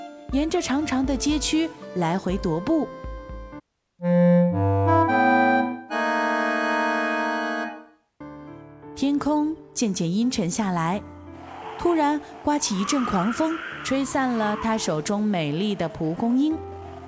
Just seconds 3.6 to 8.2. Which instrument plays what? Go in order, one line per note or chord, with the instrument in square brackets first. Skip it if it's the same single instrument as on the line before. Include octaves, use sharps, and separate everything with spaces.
[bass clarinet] F3
G2
[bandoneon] E4
[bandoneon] A2 G5 [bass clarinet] B3
[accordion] A3 A#3 D#4 G#5 F#6